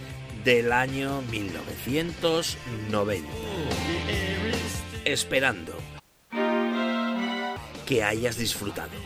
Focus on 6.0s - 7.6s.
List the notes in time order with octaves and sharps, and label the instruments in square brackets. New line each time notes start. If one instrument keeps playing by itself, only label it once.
[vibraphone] A#3 [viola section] D#4 F4 G4
[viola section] C5 E5 F5
G3 F#5 B5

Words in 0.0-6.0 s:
del año 1990. Esperando